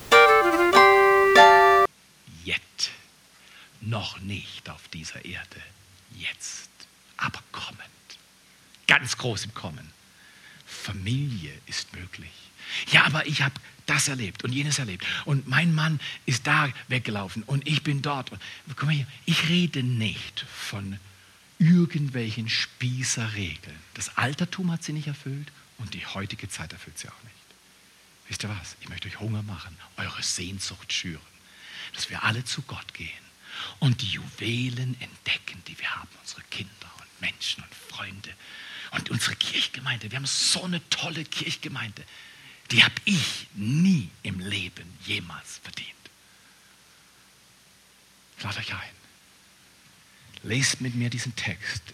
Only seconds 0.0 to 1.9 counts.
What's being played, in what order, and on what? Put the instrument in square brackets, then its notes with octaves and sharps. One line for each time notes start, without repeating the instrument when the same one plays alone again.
[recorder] A#4 [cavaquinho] D5 G5 C6
[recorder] A4
F4
E4
F4
[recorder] G4 [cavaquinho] D5 G5 C6
[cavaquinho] D5 F5 A5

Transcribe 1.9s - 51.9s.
Yet. Noch nicht auf dieser Erde. Jetzt. Aber kommend. Ganz groß im Kommen. Familie ist möglich. Ja, aber ich habe das erlebt und jenes erlebt. Und mein Mann ist da weggelaufen und ich bin dort. Guck mal hier, ich rede nicht von irgendwelchen Spießerregeln. Das Altertum hat sie nicht erfüllt und die heutige Zeit erfüllt sie auch nicht. Wisst ihr was? Ich möchte euch Hunger machen, eure Sehnsucht schüren, dass wir alle zu Gott gehen und die Juwelen entdecken, die wir haben, unsere Kinder und Menschen und Freunde und unsere Kirchgemeinde. Wir haben so eine tolle Kirchgemeinde. Die habe ich nie im Leben jemals verdient. Lade euch ein. Lest mit mir diesen Text.